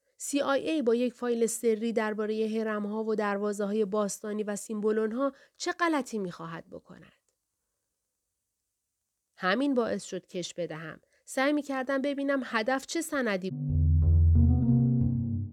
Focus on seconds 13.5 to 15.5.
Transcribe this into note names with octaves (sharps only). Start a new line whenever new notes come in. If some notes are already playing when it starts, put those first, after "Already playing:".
Already playing: D3 B3
E2
E2
C3 A#3
B3
A#3
C3
G2